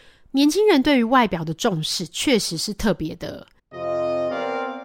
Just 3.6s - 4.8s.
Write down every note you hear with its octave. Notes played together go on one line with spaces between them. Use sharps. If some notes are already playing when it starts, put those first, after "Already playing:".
F2 C3 F4 D#5
B3 C4 A#4 D5 F5